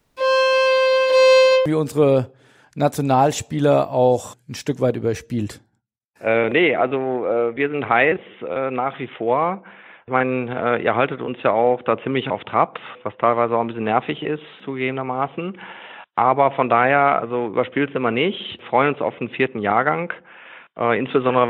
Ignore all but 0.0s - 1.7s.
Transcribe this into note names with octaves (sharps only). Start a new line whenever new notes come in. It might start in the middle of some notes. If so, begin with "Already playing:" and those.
C5
C5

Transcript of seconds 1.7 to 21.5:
wir unsere Nationalspieler auch ein Stück weit überspielt? Äh, nee, also äh, wir sind heiß äh, nach wie vor. Ich meine, äh, ihr haltet uns ja auch da ziemlich auf Trab, was teilweise auch ein bisschen nervig ist, zugegebenermaßen. Aber von daher, also überspielt sind wir nicht, freuen uns auf den vierten Jahrgang. Äh, insbesondere